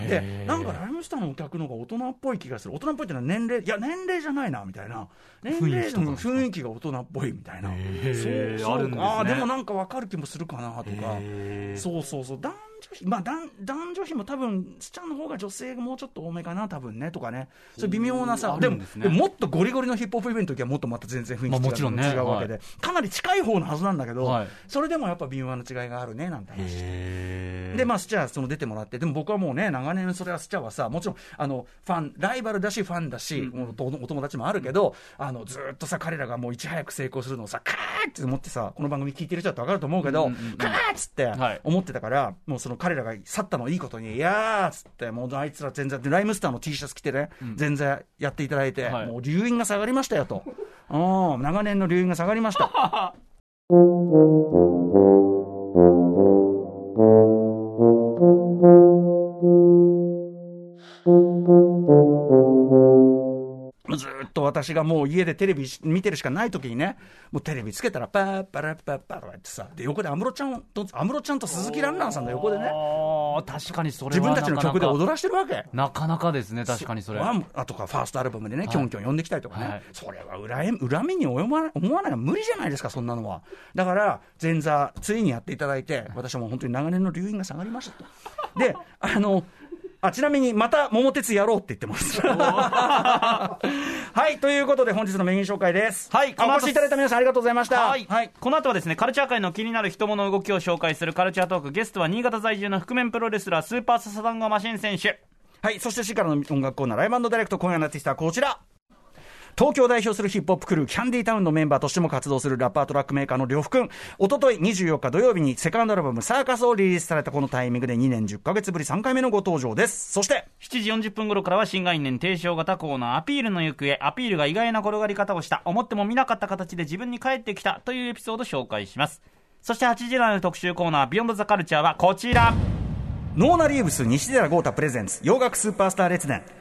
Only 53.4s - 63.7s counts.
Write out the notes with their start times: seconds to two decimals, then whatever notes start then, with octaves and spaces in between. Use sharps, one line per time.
53.71 F3
54.11 D#3
54.52 F2
54.93 G2
55.75 F2
56.16 G2
56.98 A2
57.79 A#2
58.20 F3
58.62 F3
59.42 F3
61.07 F3
61.47 F3
61.88 D3
62.30 C3
62.70 C3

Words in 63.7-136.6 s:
ずーっと私がもう家でテレビ見てるしかない時にね、もうテレビつけたら、パーパラッパッパラってさ、で、横で安室ちゃんと、安室ちゃんと鈴木蘭蘭さんの横でね、確かにそれ自は分たちの曲で踊らしてるわけ。なかなかですね、確かにそれ。ああとか、ファーストアルバムでね、キョンキョン呼んできたりとかね、はいそれは恨み恨みに思わない思わないのは無理じゃないですか、そんなのは。だから、前座、ついにやっていただいて、私はもう本当に長年の留飲が下がりましたと。で、あの、あ、ちなみに、また、桃鉄やろうって言ってます。はい、ということで、本日のメイン紹介です。はいあお越しいただいた皆さんありがとうございました。はい、この後はですねカルチャー界の気になる人物動きを紹介するカルチャートークゲストは新潟在住の覆面プロレスラースーパーササダンゴマシン選手はい、そしてシからの音楽コーナー、ライブダイレクト、今夜のアーティストはこちら。東京を代表するヒップホップクルー、キャンディータウンのメンバーとしても活動するラッパートラックメーカーの呂布くん。おととい24日土曜日にセカンドアルバムサーカスをリリースされたこのタイミングで2年10ヶ月ぶり3回目のご登場です。そして、7時40分頃からは新概念提唱型コーナーアピールの行方アピールが意外な転がり方をした思っても見なかった形で自分に返ってきたというエピソードを紹介します そして8時台の特集コーナービヨンドザカルチャーはこちら ノーナ・リーブス西寺郷太プレゼンツ洋楽スーパースター列伝